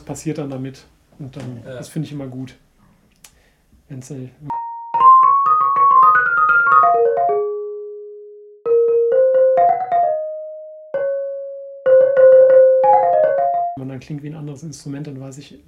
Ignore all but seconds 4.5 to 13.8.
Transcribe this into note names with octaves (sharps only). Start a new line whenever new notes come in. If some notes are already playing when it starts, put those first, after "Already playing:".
Already playing: A#5
A#5
C6
C#6
D#6
C#6
C#6
C6
D#6
F#6
F6
D#6
F6
F6
C#6
D#6
F5
A#4
C#5
F5
G#4
A#4
A#4
C5
C5
F5
F#5
F#5
F5
D#5
C#5
C5
C#5
C5
C5
C#5
C5
G#5
F#5
F5
D#5
C#5
F5
F5